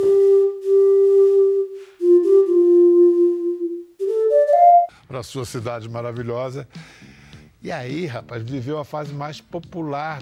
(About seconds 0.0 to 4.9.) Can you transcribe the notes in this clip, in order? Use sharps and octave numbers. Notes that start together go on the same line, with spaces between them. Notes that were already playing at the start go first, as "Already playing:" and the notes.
Already playing: G4
G4
F4
G4
F4
G4
A4
D5
D5
F5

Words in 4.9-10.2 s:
para sua cidade maravilhosa. E aí, rapaz, viveu a fase mais popular